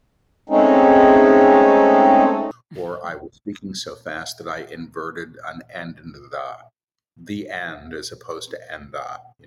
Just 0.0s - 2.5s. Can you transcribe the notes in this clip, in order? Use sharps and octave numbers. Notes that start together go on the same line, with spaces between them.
G#3 A3 C4 C#4 D#4